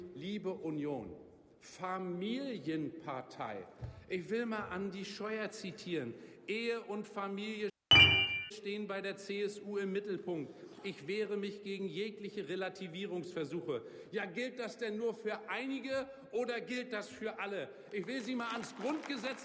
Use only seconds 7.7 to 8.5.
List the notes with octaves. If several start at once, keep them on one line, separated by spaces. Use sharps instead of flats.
D7 F7 F#7